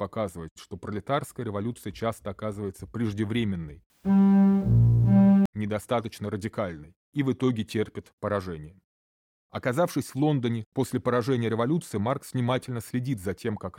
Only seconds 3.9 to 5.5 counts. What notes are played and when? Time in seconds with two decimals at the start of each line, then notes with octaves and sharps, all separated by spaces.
4.05 G3
4.68 A#1
5.06 G3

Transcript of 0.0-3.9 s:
показывать, что пролетарская революция часто оказывается преждевременной,